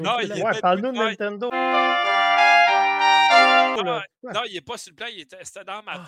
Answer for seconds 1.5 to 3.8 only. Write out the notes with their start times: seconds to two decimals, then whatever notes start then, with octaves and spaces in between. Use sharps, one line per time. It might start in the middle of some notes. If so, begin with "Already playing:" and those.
Already playing: C4 F4
1.71 D5 F5
2.03 G3 D4 G4 D5 F5
2.35 F5 G#5
2.66 G3 D4 G4 G5 A#5
2.98 G5 A#5
3.30 C4 D#4 G4 D5 F5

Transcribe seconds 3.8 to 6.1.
Non, là. non, il n'est pas sur le plan, il était, c'était dans ma ah.